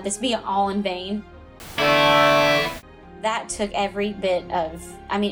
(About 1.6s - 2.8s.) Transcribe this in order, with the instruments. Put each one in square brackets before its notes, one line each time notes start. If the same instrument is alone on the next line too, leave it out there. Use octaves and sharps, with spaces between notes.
[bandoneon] D3 D6 [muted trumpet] A3 [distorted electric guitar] B3 E4